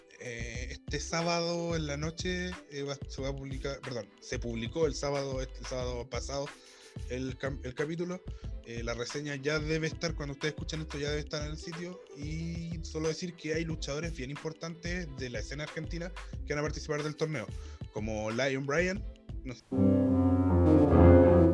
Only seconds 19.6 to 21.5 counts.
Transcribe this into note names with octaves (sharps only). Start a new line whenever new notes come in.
G2 C3
F#2
F2
D#3
D3
F2 C#3
F#3
E3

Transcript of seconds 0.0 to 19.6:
este sábado en la noche se va perdón, se publicó el sábado, este, sábado pasado el, el capítulo eh, la reseña ya debe estar, cuando ustedes escuchen esto, ya debe estar en el sitio. Y solo decir que hay luchadores bien importantes de la escena argentina que van a participar del torneo, como Lion Bryan, ¿no es